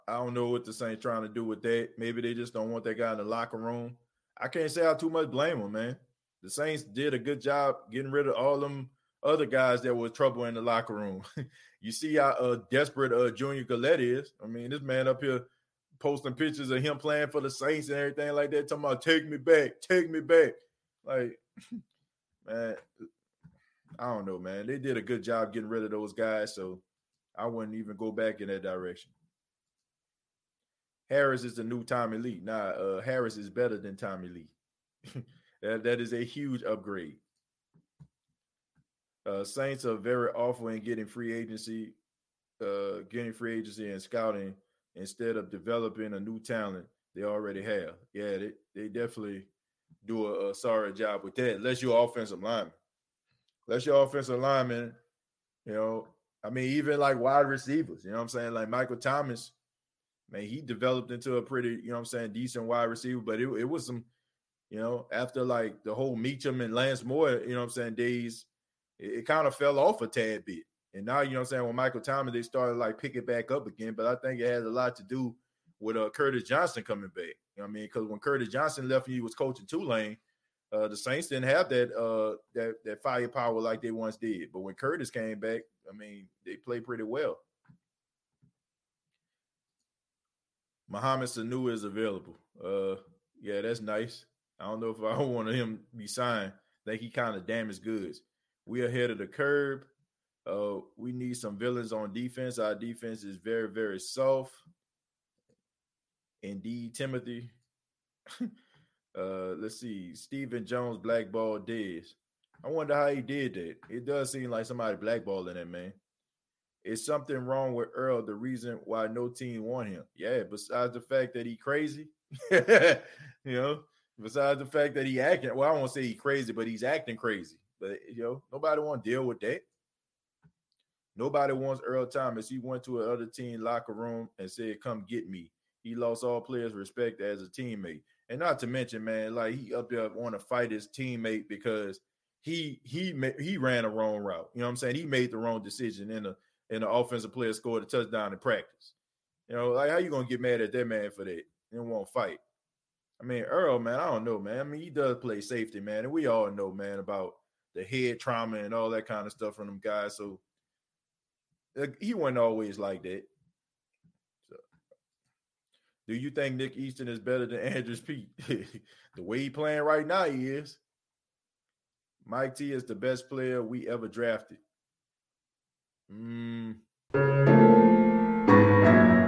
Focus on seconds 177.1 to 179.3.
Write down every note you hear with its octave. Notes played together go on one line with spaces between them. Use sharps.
C#3
F3 A3 A#3
G#2 B4 C#6 A6 A#6
F#2 A#2 E5 G#6 A#6